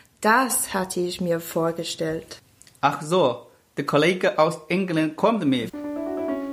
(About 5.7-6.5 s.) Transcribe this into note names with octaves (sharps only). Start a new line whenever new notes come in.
D4
D4
E4
F#4
E4
C#4